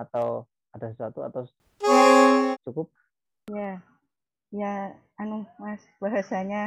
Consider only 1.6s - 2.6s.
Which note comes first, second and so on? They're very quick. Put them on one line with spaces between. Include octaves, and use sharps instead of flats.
G#4 C#5 C4